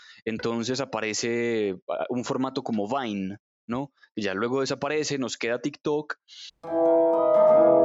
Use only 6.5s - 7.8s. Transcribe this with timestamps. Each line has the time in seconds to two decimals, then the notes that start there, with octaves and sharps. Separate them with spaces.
6.63 E3 G5
6.85 A#4
7.13 D#5 B5
7.34 F3 A3 A#3
7.47 C#3 E3 A#3 G#4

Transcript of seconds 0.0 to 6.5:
entonces aparece ah, un formato como Vine, ¿no? Y ya luego desaparece, nos queda TikTok.